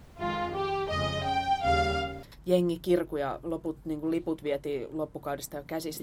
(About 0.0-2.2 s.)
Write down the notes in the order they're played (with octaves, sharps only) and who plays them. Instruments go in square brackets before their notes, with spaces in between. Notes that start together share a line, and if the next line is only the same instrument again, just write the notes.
[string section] F2 D#3 G#3 F4
G4
F2 C#3 G#3 D#5
G5
D#2 C#3 G3 F5